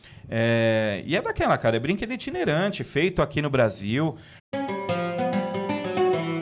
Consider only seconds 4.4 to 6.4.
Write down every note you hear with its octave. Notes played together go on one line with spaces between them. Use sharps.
C#4
G3
F3
B3
G3
G3
D4
F#3
F#4
E3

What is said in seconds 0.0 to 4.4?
É, e é daquela, cara, é brinquedo itinerante, feito aqui no Brasil.